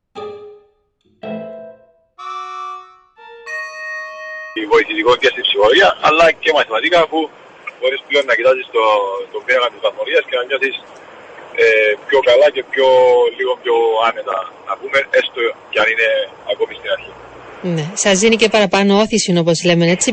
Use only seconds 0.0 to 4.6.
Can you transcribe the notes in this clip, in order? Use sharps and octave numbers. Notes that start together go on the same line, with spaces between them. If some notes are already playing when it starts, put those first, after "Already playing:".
C4 G#4 D5
A1 B4 C5 E5
F#4 D6 E6
A#4 A5
D#5 C#6 A#6 D#7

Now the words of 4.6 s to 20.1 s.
βοηθητικό και στην ψυχολογία, αλλά και μαθηματικά που μπορείς πλέον να κοιτάζεις το, το πέραν της βαθμολογίας και να νιώθεις ε, πιο καλά και πιο, λίγο πιο άνετα να πούμε, έστω και αν είναι ακόμη στην αρχή. Ναι. Σας δίνει και παραπάνω όθηση, όπως λέμε έτσι.